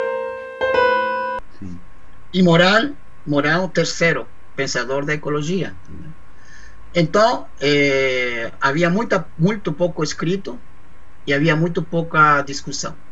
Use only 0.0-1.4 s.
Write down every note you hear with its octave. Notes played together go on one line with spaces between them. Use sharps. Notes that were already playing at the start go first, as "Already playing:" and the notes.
Already playing: A#4 C5
C5
B4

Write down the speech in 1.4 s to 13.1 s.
Sim. E Moral, Moral o terceiro pensador da ecologia. Então, eh, havia muita, muito pouco escrito e havia muito pouca discussão.